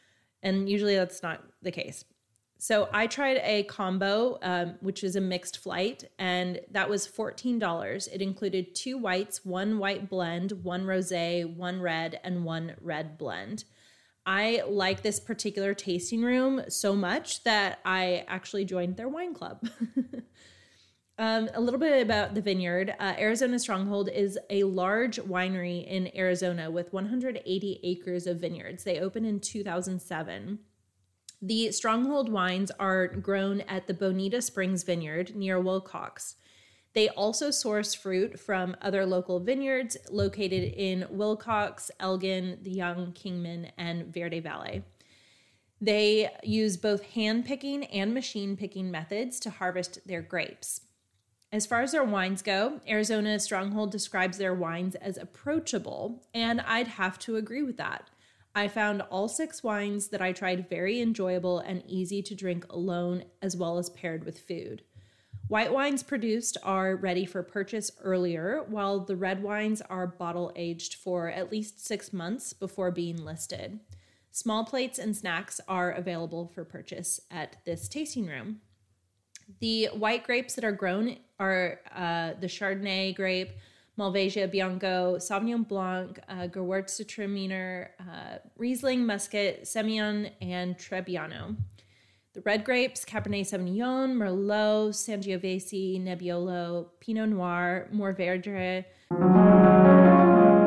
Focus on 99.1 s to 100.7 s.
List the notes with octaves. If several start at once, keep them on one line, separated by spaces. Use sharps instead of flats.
F3
F#3
G#3
F#3
F#3
C#4
F4
F4
G#3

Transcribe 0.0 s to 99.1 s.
And usually that's not the case. So I tried a combo, um, which is a mixed flight, and that was $14. It included two whites, one white blend, one rosé, one red, and one red blend. I like this particular tasting room so much that I actually joined their wine club. um, a little bit about the vineyard. Uh, Arizona Stronghold is a large winery in Arizona with 180 acres of vineyards. They opened in 2007. The Stronghold wines are grown at the Bonita Springs Vineyard near Willcox. They also source fruit from other local vineyards located in Willcox, Elgin, the Young Kingman, and Verde Valley. They use both hand picking and machine picking methods to harvest their grapes. As far as their wines go, Arizona Stronghold describes their wines as approachable, and I'd have to agree with that. I found all six wines that I tried very enjoyable and easy to drink alone as well as paired with food. White wines produced are ready for purchase earlier, while the red wines are bottle aged for at least six months before being listed. Small plates and snacks are available for purchase at this tasting room. The white grapes that are grown are uh, the Chardonnay grape, Malvasia Bianco, Sauvignon Blanc, uh, Gewürztraminer, uh, Riesling, Muscat, Semillon, and Trebbiano. The red grapes, Cabernet Sauvignon, Merlot, Sangiovese, Nebbiolo, Pinot Noir, Mourvèdre,